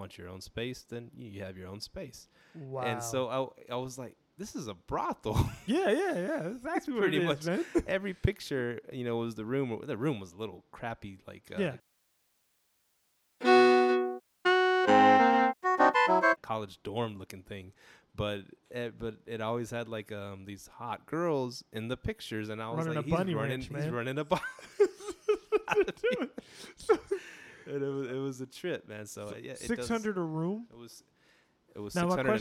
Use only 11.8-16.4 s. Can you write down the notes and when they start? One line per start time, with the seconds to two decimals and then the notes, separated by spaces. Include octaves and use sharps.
13.41 B3 F#4
14.45 F#4
14.87 G#2 C4
15.19 A#3
15.64 F#4
15.79 C4 D4 D#4 F#4
15.94 B4 A5 C6
16.08 F#3 E4
16.22 E4 C5 C#5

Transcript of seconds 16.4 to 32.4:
college dorm looking thing but it, but it always had like um these hot girls in the pictures and I was Running like a he's bunny running ranch, he's man. running a bunny and it was it was a trip man so uh, yeah Six hundred a room. it was it was 600